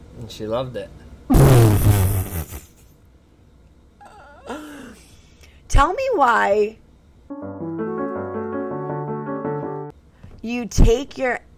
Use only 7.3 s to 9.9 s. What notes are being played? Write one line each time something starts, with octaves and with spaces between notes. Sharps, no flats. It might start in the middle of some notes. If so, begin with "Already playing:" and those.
Already playing: C#4 D4
G2
E3 E4
A3
F#4
C#4
F#4
G2
A3
C#4
D3
D3
A3 F#4
C#4 G4
D3 A4
D3 G4